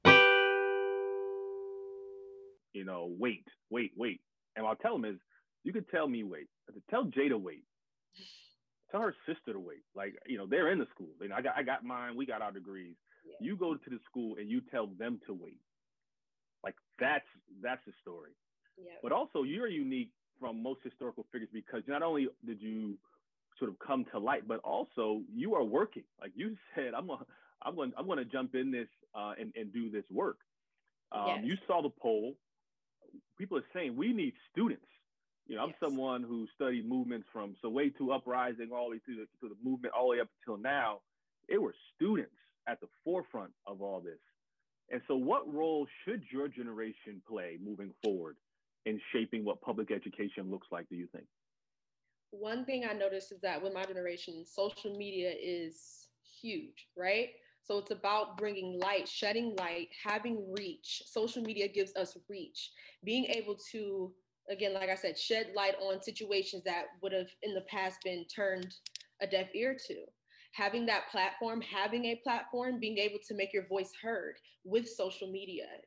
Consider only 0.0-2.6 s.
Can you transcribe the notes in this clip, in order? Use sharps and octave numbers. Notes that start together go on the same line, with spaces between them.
G4 B4 F#5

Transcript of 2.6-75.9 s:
you know, wait, wait, wait, and what I'll tell them is, you could tell me wait tell Jada to wait. Tell her sister to wait. Like, you know, they're in the school. You know, I got I got mine, we got our degrees. Yeah. You go to the school and you tell them to wait. Like that's that's the story. Yeah. But also you're unique from most historical figures because not only did you sort of come to light, but also you are working. Like you said, I'm gonna I'm gonna I'm going to jump in this uh, and and do this work. Um, yes. You saw the poll. People are saying we need students. You know, I'm yes. someone who studied movements from Soweto uprising all the way to the, to the movement all the way up until now. It were students at the forefront of all this. And so, what role should your generation play moving forward in shaping what public education looks like, do you think? One thing I noticed is that with my generation, social media is huge, right? So it's about bringing light, shedding light, having reach. Social media gives us reach, being able to again, like I said, shed light on situations that would have in the past been turned a deaf ear to. Having that platform, having a platform, being able to make your voice heard with social media.